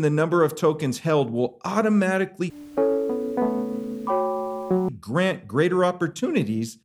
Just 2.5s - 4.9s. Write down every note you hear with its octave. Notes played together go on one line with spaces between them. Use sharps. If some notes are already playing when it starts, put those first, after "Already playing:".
Already playing: D4
C#4 E4 A4 C#5
B3
B3
A3
F#4 C#5 G5 B5 D6
F#3